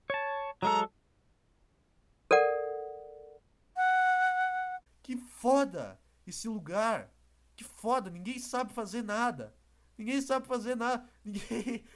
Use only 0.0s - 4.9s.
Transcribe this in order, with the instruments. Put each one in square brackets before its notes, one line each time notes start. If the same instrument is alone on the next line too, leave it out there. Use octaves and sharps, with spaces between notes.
[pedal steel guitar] C#5 A5
[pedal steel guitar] F#3 G#3 A4 [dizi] A#5
[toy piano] A4 A#4 D5 F#5
[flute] F#5